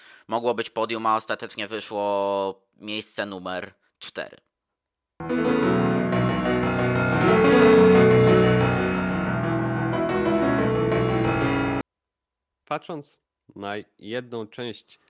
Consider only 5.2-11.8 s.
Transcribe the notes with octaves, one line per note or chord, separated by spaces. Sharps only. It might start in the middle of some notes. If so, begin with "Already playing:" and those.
Already playing: E2
E3 B3
A3
C#3 B3
E1 F#3
E2
B2
B1
B1
B2
F#1
B2
F#1
E2
F#3
F#1 A3
C#3 C#4
B3
F#1 A3
F#2
B2 A3
B1
B1 F#3
B2
F#1
B2
F#1
E2
E1
E3
E1
E2
B2 E4
C#2 F#4
C#2 E4
B2 C#4
B1 A3
E3
B1
A2
F#1
C#3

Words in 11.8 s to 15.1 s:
Patrząc na jedną część